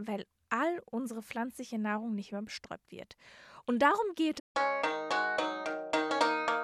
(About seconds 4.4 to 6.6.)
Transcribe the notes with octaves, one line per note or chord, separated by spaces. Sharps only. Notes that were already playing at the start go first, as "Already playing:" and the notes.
G#3 C#4
D#3 D#4
G#3 F#4
F#3 D#4
D#3
D#3 D#4
C#4
A#3 D#4
A#3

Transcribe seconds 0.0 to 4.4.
weil all unsere pflanzliche Nahrung nicht mehr bestäubt wird. Und darum geht